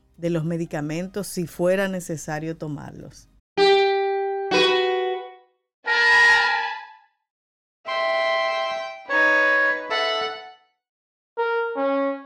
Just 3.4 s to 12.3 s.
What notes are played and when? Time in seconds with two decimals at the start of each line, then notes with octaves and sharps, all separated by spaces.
3.57 G4
4.51 F#4 B4
5.88 A#4 G#5 A5 B5
7.88 E5 G5 C6
9.09 D#4 B4 C#5
9.90 A4 E5 F#5
11.38 A#4
11.76 C#4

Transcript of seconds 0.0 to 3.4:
de los medicamentos si fuera necesario tomarlos.